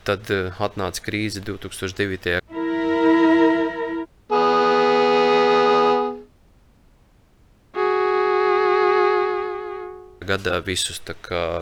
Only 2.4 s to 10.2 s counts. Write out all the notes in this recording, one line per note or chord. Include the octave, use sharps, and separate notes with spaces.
E4 A#4
B3 G#4
F#4 G#4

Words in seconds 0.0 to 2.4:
Tad eh, atnāca krīze 2009.